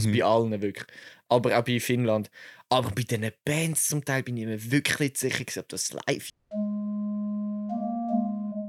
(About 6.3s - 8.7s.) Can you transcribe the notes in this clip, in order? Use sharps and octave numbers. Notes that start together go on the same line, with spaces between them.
G#3
A#3
G#3